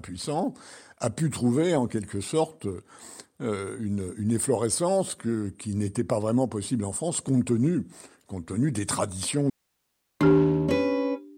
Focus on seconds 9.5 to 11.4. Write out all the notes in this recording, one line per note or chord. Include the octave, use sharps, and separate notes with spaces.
D#2 D4 G4
C#4 B4